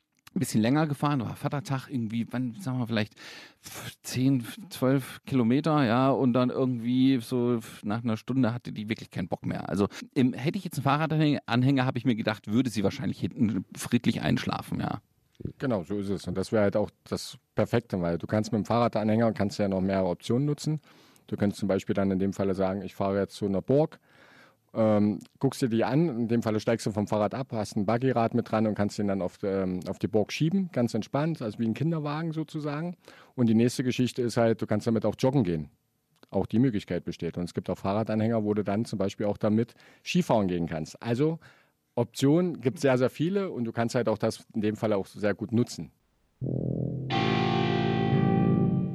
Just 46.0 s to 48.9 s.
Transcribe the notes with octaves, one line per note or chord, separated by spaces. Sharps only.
E1 C3
A1 F4 G4
C#3 F#3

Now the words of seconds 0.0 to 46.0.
ein bisschen länger gefahren, war Vatertag irgendwie, wann, sagen wir vielleicht 10, 12 Kilometer, ja, und dann irgendwie so nach einer Stunde hatte die wirklich keinen Bock mehr. Also im, hätte ich jetzt einen Fahrradanhänger, habe ich mir gedacht, würde sie wahrscheinlich hinten friedlich einschlafen, ja. Genau, so ist es. Und das wäre halt auch das Perfekte, weil du kannst mit dem Fahrradanhänger kannst ja noch mehrere Optionen nutzen. Du könntest zum Beispiel dann in dem Falle sagen, ich fahre jetzt zu einer Burg, ähm, guckst dir die an, in dem Falle steigst du vom Fahrrad ab, hast ein Buggyrad mit dran und kannst den dann auf, ähm, auf die Burg schieben, ganz entspannt, also wie ein Kinderwagen sozusagen. Und die nächste Geschichte ist halt, du kannst damit auch joggen gehen. Auch die Möglichkeit besteht. Und es gibt auch Fahrradanhänger, wo du dann zum Beispiel auch damit Skifahren gehen kannst. Also Optionen gibt es sehr, sehr viele und du kannst halt auch das in dem Fall auch sehr gut nutzen.